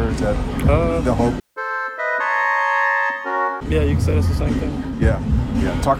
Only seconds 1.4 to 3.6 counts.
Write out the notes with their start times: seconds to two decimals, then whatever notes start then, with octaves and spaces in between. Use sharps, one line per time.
1.57 A4 C5
1.98 B4 D#5 E5
2.20 C#5 A5 A#5 C6 C#6 D#6
3.25 C#4 F#4 A#4